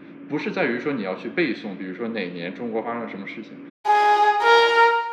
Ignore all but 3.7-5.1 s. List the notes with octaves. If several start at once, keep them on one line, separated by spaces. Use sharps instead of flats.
G#4
A#4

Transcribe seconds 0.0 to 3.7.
不是在于说你要去背诵，比如说哪年中国发生了什么事情，